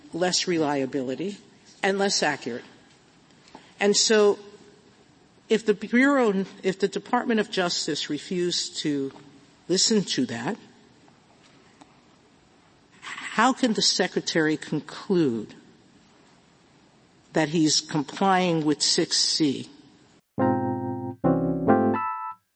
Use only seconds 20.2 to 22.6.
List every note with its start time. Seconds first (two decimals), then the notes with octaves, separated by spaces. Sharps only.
20.38 G#2 B2 C4 F4 G5 A#5
21.24 C2 E3 C4 C#4 F#4 D5
21.67 G#2 A3 C4 F4 G4
21.94 A5 B5 E6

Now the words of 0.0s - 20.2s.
less reliability and less accurate. And so if the Bureau, if the Department of Justice refused to listen to that, how can the Secretary conclude that he's complying with 6C